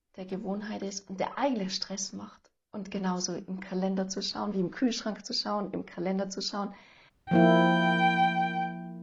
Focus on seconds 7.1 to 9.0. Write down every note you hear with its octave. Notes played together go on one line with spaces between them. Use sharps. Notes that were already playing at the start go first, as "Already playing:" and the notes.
F3 A#3 E4 G5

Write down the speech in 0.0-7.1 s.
der Gewohnheit ist und der eigentlich Stress macht und genauso im Kalender zu schauen, wie im Kühlschrank zu schauen, im Kalender zu schauen.